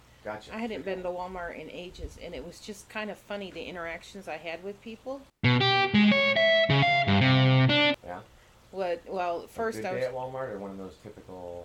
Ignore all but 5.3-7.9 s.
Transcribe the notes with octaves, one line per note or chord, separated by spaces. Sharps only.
B2
G4
G#3
C#5
E5
C#3
F5
G2
C3
D4